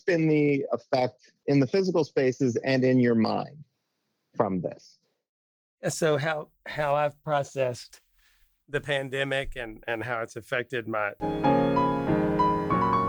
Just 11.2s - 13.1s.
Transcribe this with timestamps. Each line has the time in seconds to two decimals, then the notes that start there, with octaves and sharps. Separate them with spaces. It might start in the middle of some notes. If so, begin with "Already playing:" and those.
Already playing: F2 D#3 G#3 C#4 G#5
11.44 C#3 F3 A#3 C#4 G#5
11.76 B5
12.07 F2 D#3 G#3
12.39 B5
12.70 A#2 F#3 C#4 C#6
12.81 B5
12.93 C#6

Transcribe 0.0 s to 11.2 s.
been the effect in the physical spaces and in your mind from this? so how how I've processed the pandemic and and how it's affected my